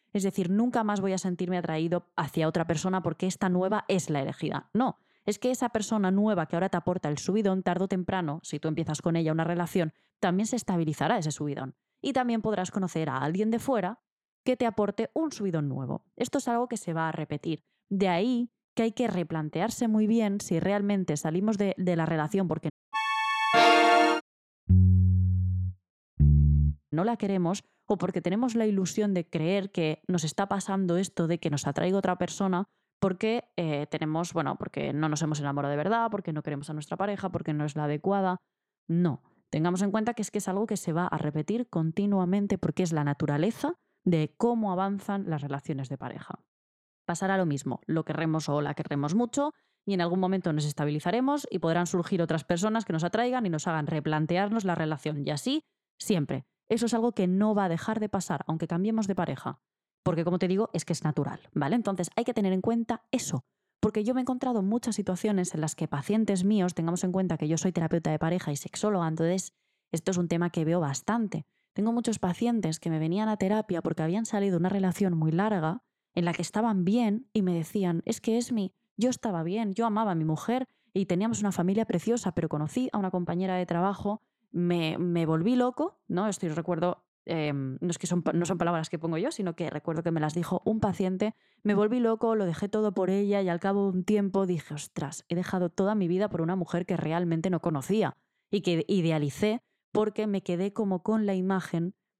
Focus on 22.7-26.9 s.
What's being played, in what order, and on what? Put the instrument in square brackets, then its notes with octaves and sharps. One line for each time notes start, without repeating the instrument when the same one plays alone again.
[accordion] A5 C#6
[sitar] A3 A#3 F4 [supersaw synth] D#4 F6 [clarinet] F5
[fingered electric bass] F#2
D2